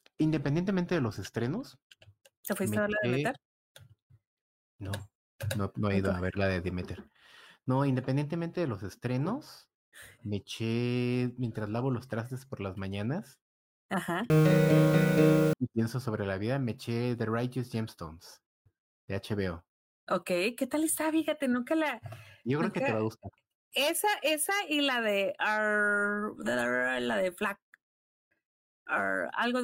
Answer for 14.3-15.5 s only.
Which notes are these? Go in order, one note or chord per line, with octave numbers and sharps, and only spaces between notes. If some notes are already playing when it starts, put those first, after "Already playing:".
Already playing: D#3
F#3 B3
D#3
F#3 B3
D#3